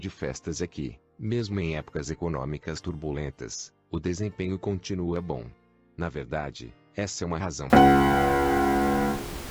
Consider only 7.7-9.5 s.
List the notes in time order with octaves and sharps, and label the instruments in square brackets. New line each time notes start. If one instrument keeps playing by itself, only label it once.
[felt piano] C#2 F#5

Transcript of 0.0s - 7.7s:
de festas é que, mesmo em épocas econômicas turbulentas, o desempenho continua bom. Na verdade, essa é uma razão